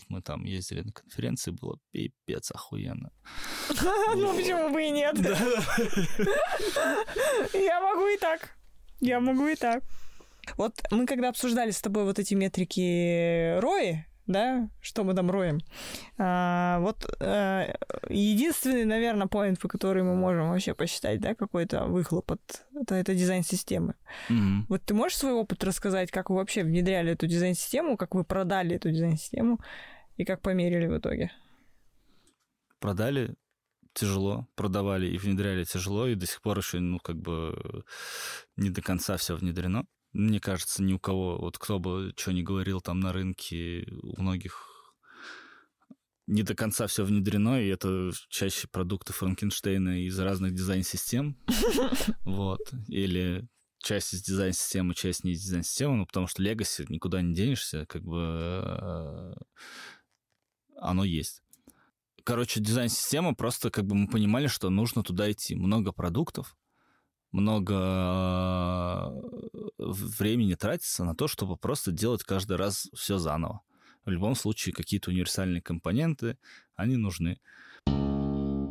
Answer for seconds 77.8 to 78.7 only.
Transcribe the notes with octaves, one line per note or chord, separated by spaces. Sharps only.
C#2